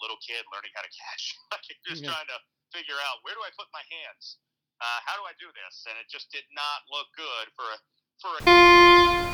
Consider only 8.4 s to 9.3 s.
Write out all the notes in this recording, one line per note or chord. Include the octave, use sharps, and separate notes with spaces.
F4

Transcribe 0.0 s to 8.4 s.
little kid learning how to catch, like just yeah. trying to figure out where do I put my hands, uh, how do I do this, and it just did not look good for a for